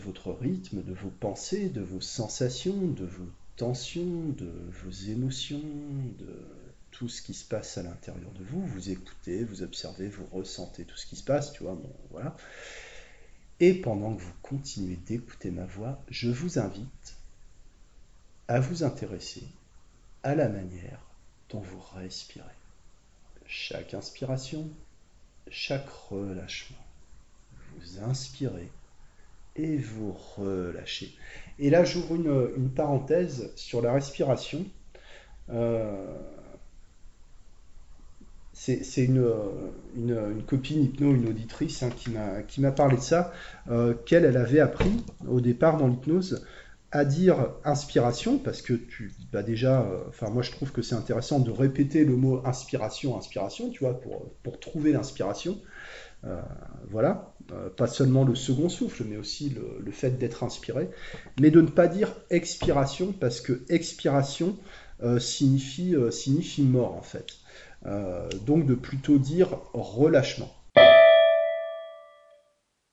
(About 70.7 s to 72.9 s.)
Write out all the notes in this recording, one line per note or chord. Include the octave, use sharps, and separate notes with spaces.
D5 E5